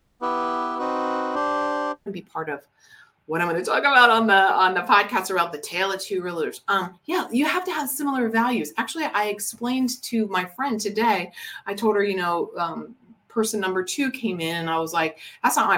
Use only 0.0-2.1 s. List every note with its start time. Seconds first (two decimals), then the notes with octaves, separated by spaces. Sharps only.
0.21 B3 E4 G4 B4
0.78 C4 D#4 F#4 B4
1.35 D4 G4 C5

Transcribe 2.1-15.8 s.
to be part of what I'm going to talk about on the on the podcast about the tale of two realtors. Um, yeah, you have to have similar values. Actually, I explained to my friend today. I told her, you know, um, person number two came in, and I was like, "That's not my